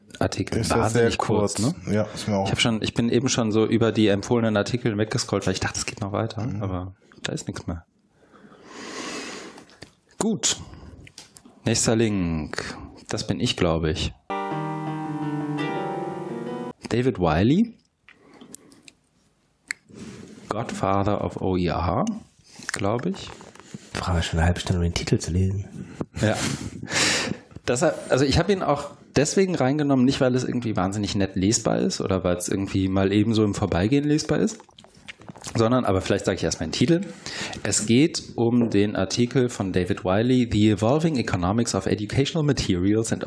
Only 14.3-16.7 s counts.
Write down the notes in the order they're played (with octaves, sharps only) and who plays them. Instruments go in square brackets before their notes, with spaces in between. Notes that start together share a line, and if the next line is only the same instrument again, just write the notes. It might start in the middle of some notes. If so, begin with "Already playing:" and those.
Already playing: [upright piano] G3 [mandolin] D4 G4 A#4
[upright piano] D#3
D#3
D3
D3
D#3
[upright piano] E3 [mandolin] D4 G4 A#4
[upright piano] G3
F#3
F3
F3
A#3
B3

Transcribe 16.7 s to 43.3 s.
David Wiley. Godfather of OER, glaube ich. Brauchen wir schon eine halbe Stunde, um den Titel zu lesen. Ja. Das, also ich habe ihn auch deswegen reingenommen, nicht weil es irgendwie wahnsinnig nett lesbar ist oder weil es irgendwie mal eben so im Vorbeigehen lesbar ist, sondern, aber vielleicht sage ich erstmal den Titel. Es geht um den Artikel von David Wiley, The Evolving Economics of Educational Materials and